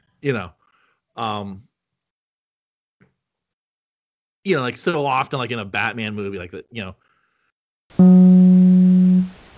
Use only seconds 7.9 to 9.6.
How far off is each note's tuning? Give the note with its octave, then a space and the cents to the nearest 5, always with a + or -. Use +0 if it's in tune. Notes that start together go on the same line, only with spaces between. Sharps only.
F#3 -20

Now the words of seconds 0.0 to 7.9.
You know, um, you know, like so often, like in a Batman movie, like that, you know,